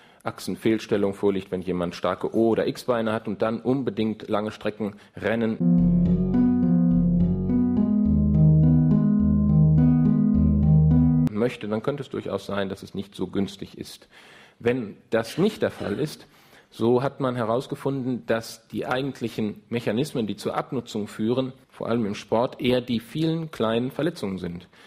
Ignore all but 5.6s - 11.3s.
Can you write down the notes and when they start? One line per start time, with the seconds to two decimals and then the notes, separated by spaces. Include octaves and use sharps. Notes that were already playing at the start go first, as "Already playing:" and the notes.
Already playing: F3 B3
5.78 F#1
6.05 F#2
6.34 B3
6.63 F3
6.91 F#1
7.20 F#2
7.49 B3
7.77 G#3
8.05 D#2
8.34 D#3
8.63 B3
8.91 G#3
9.20 D#2
9.49 D#3
9.78 B3
10.05 G#3
10.34 D#2
10.63 D#3
10.91 B3